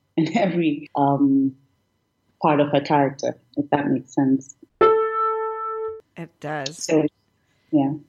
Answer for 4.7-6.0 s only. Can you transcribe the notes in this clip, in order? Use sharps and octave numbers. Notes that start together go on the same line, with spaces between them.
A4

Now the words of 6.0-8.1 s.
It does. So, yeah.